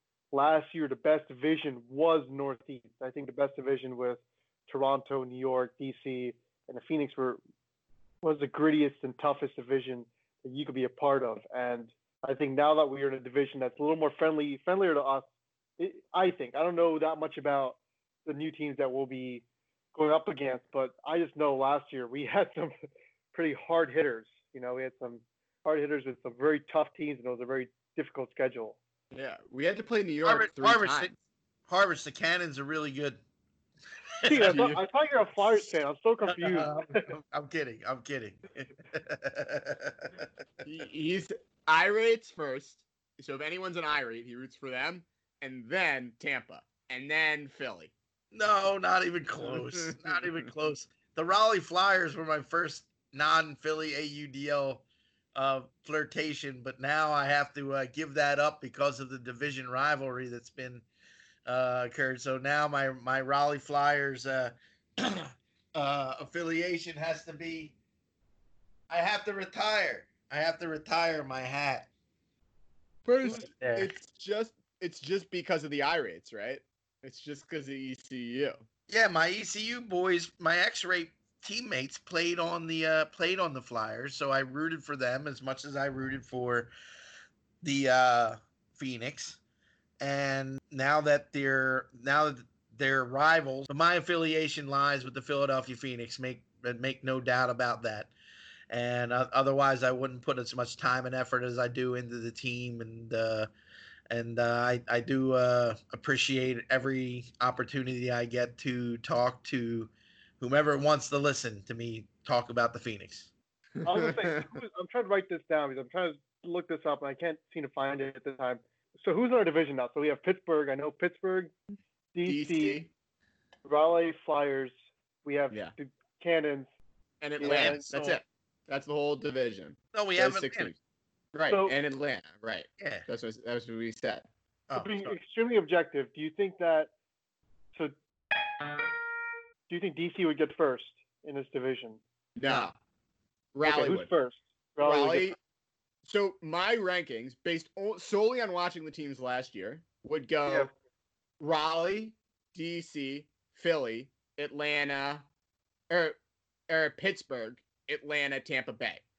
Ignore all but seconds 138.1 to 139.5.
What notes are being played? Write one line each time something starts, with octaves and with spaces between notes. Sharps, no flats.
G#5
D3
A#4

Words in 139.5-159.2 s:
you think DC would get first in this division? No. Okay, Raleigh who's would. first? Raleigh. would Raleigh. So my rankings, based o- solely on watching the teams last year, would go Yeah. Raleigh, DC, Philly, Atlanta, or or Pittsburgh, Atlanta, Tampa Bay.